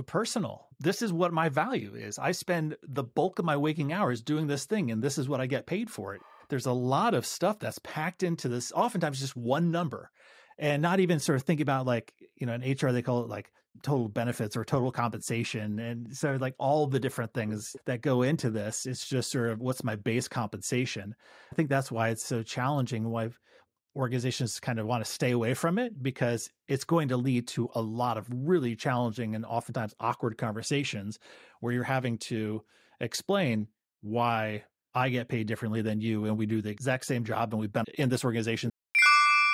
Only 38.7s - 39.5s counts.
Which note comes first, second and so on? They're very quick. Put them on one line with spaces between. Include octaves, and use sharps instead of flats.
D7 C7 F#6 D6